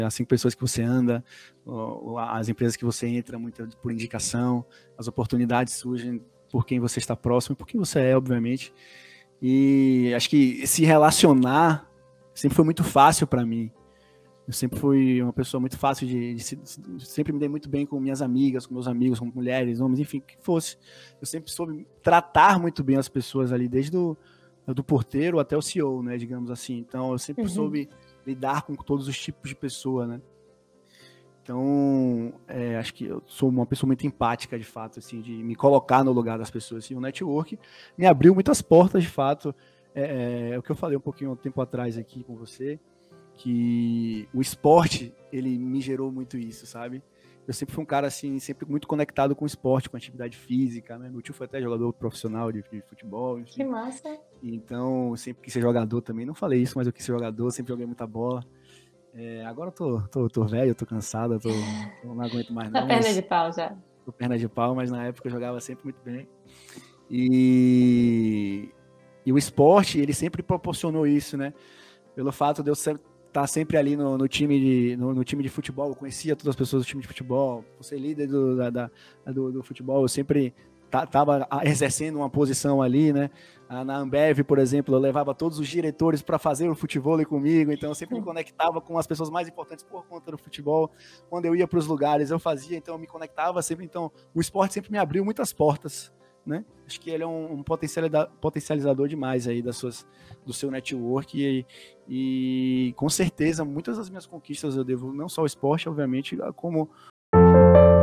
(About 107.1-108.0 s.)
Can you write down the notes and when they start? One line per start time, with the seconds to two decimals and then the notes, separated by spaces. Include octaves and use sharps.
107.33 F2 A4
107.54 C5
107.61 F2
107.75 D5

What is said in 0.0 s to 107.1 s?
as cinco pessoas que você anda, as empresas que você entra, muito por indicação, as oportunidades surgem por quem você está próximo, por quem você é, obviamente. E acho que se relacionar sempre foi muito fácil para mim. Eu sempre fui uma pessoa muito fácil de, de, de, sempre me dei muito bem com minhas amigas, com meus amigos, com mulheres, homens, enfim, que fosse. Eu sempre soube tratar muito bem as pessoas ali, desde do, do porteiro até o CEO, né, digamos assim. Então, eu sempre uhum. soube lidar com todos os tipos de pessoa, né. Então, é, acho que eu sou uma pessoa muito empática, de fato, assim, de me colocar no lugar das pessoas. E o network me abriu muitas portas, de fato. É, é, é o que eu falei um pouquinho um tempo atrás aqui com você que o esporte, ele me gerou muito isso, sabe? Eu sempre fui um cara, assim, sempre muito conectado com o esporte, com a atividade física, né? Meu tio foi até jogador profissional de, de futebol. Enfim. Que massa! Então, sempre quis ser jogador também. Não falei isso, mas eu quis ser jogador, sempre joguei muita bola. É, agora eu tô, tô, tô velho, tô cansado, tô, não aguento mais não. Tá perna de pau já. Tô perna de pau, mas na época eu jogava sempre muito bem. E, e o esporte, ele sempre proporcionou isso, né? Pelo fato de eu sempre tá sempre ali no, no time de, no, no, time de futebol, conhecia todas as pessoas do time de futebol, por ser líder do, da, da, do, do, futebol, eu sempre estava exercendo uma posição ali, né? Na Ambev, por exemplo, eu levava todos os diretores para fazer o futebol comigo, então eu sempre me conectava com as pessoas mais importantes por conta do futebol. Quando eu ia para os lugares, eu fazia, então eu me conectava sempre. Então o esporte sempre me abriu muitas portas né? Acho que ele é um, um potencializador demais aí das suas, do seu network e, e com certeza muitas das minhas conquistas eu devo não só ao esporte, obviamente, como